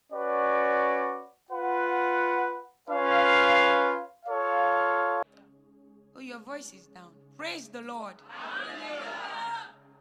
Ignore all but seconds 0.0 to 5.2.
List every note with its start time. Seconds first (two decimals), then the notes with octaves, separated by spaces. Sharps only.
0.13 C#4 F#4 B4 D5
1.50 F4 B4 F#5
2.88 C#4 F4 B4 F5
4.26 F4 A4 C#5 F5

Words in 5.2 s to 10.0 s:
Oh, your voice is down. Praise the Lord. Hallelujah.